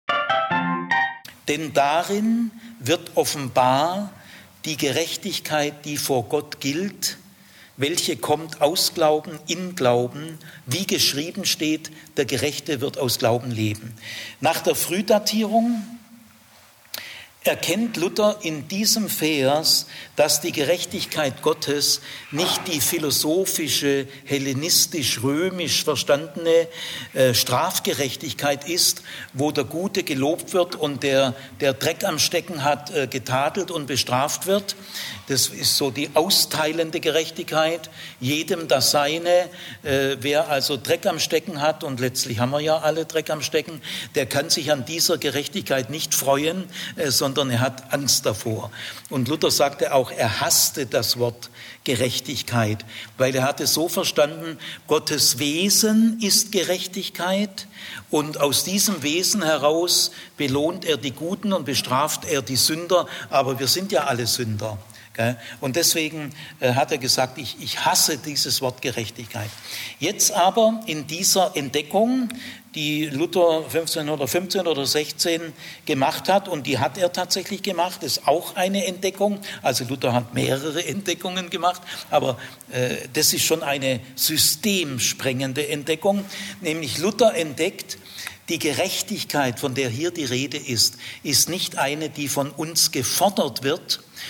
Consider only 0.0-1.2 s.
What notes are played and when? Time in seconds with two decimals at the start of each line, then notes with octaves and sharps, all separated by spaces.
0.09 D5 F5
0.30 E5 G5
0.51 F3 C4 F5 A5
0.91 G5 A#5